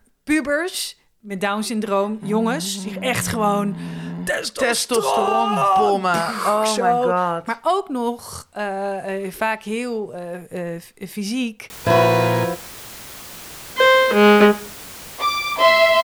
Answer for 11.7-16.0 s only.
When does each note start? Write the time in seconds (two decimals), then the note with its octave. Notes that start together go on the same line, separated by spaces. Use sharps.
11.86 A#2 F3 E4 F#4 B4
13.78 C5
14.13 G#3
15.21 D6
15.59 E5 C6